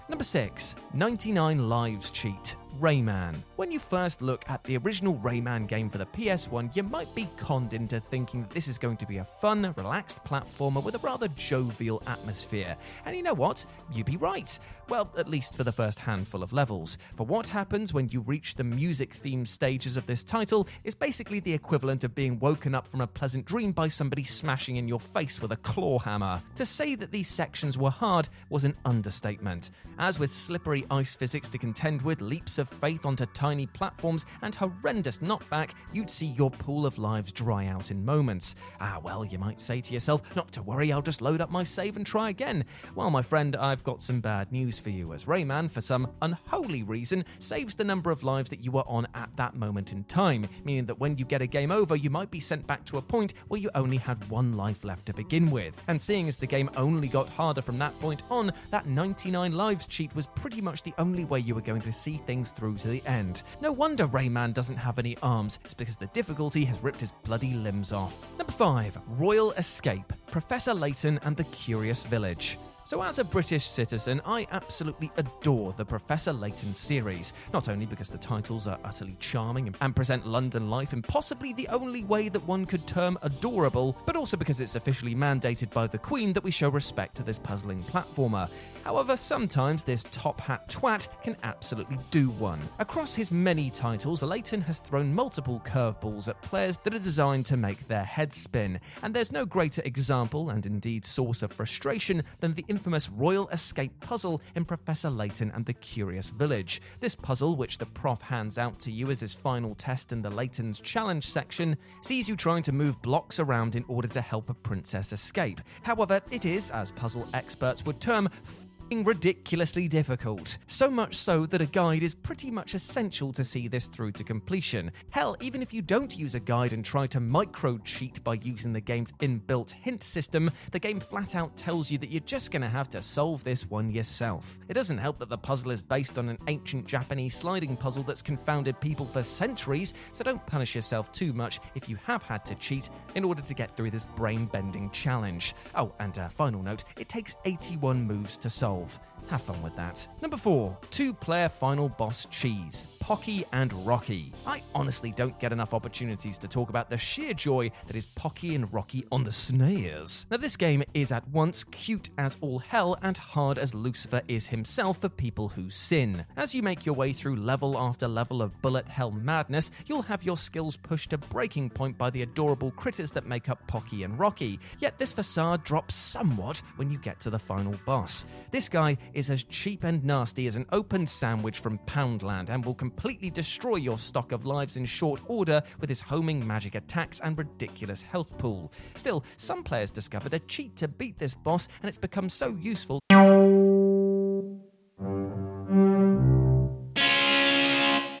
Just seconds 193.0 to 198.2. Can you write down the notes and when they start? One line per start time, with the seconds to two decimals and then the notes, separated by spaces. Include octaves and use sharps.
193.10 G3
194.99 G2
195.31 G2
195.68 G3
196.14 C2
196.97 C#4 F4